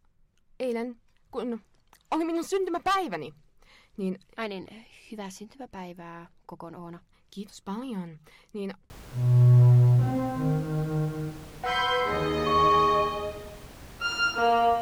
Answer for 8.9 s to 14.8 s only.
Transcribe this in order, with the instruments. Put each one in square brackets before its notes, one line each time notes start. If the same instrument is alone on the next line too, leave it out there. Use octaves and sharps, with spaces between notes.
[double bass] B2
C4
D#3
[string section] B4 C6 G6 [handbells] F#5 E6
[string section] D#2 [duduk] G#4 [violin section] D#5
[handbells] C#6
[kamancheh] F6
A#3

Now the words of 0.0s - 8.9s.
Eilen, kun oli minun syntymäpäiväni, niin Ai niin, hyvää syntymäpäivää, Kokon Oona. Kiitos paljon. Niin